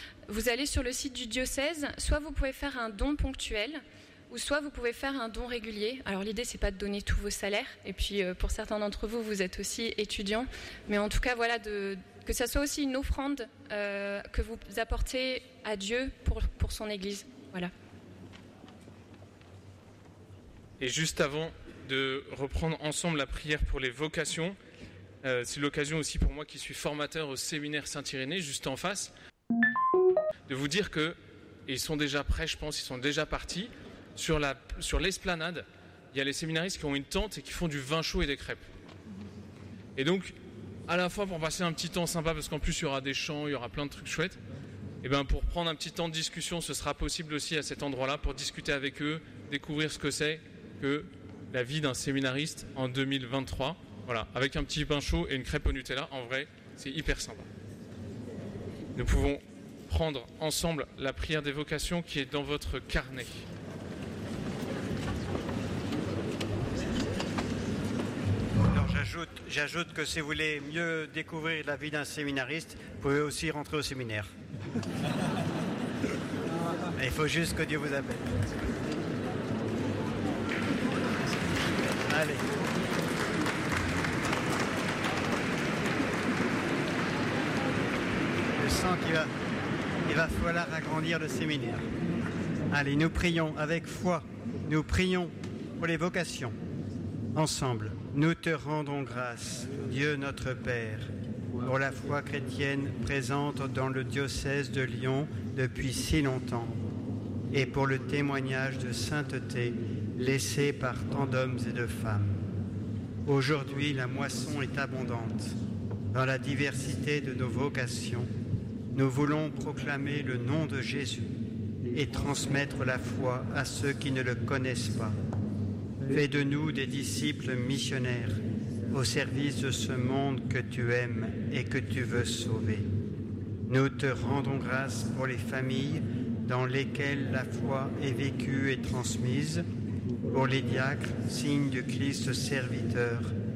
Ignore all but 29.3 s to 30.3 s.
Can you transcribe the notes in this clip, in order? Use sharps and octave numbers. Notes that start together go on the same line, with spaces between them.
A#3
A6
C6
F#4
D#5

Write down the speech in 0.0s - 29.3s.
Vous allez sur le site du diocèse, soit vous pouvez faire un don ponctuel, ou soit vous pouvez faire un don régulier. Alors l'idée c'est pas de donner tous vos salaires, et puis pour certains d'entre vous vous êtes aussi étudiants, mais en tout cas voilà que ça soit aussi une offrande que vous apportez à Dieu pour, pour son Église. Voilà. Et juste avant de reprendre ensemble la prière pour les vocations, euh, c'est l'occasion aussi pour moi qui suis formateur au séminaire Saint-Irénée, juste en face,